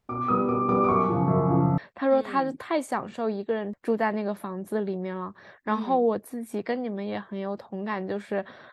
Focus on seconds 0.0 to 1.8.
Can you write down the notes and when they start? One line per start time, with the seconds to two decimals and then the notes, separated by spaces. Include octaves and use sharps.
0.09 B2 D6
0.28 G3 B3 D#6
0.49 B2 D6
0.68 G3 B3 D6
0.84 D6
0.88 F#2 C#6
1.08 C#3 F3
1.28 F#2
1.48 C#3 F3